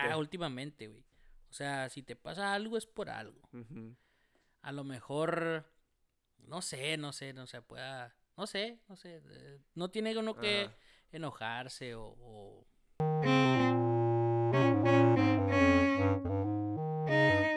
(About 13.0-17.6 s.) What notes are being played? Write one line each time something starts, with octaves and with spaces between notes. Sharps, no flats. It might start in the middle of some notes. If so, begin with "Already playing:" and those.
Already playing: D#3
C#3 C4
C3
A#2
C3 C#4
A#2
G#2
A#2 C#4
G#2 C4
G2
C#4
F2
G2
F2
G2
G#2
D#3
C#3 D#4
G2